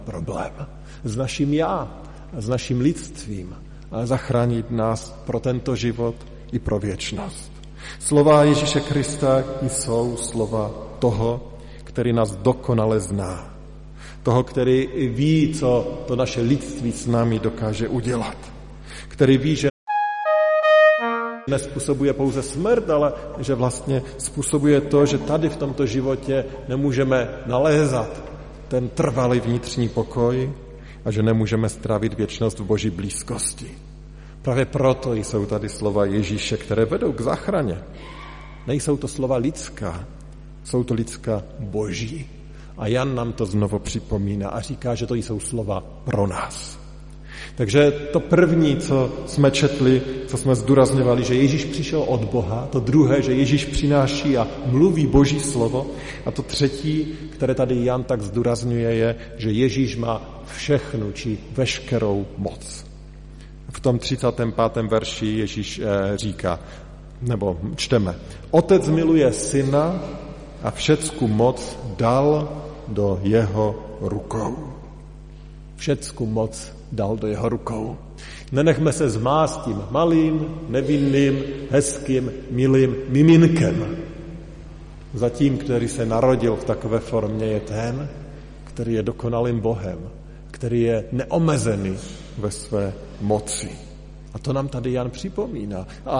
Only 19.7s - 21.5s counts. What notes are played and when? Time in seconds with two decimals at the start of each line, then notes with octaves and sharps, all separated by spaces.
19.89 G#5
20.26 D#5
20.63 D#5
21.01 A#3